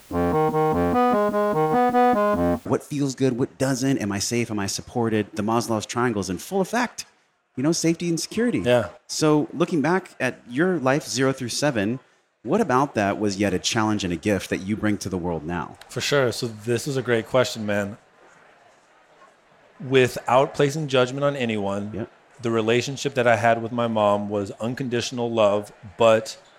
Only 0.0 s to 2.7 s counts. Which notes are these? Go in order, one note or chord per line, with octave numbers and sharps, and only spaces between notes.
F2
D#3
D#3
F2
B3
G#3
G#3
D#3
B3
B3
G#3
F2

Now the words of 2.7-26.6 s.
what feels good, what doesn't. Am I safe? Am I supported? The Maslow's triangles in full effect. You know, safety and security. Yeah. So looking back at your life, zero through seven, what about that was yet a challenge and a gift that you bring to the world now? For sure. So this is a great question, man. Without placing judgment on anyone, Yep. the relationship that I had with my mom was unconditional love, but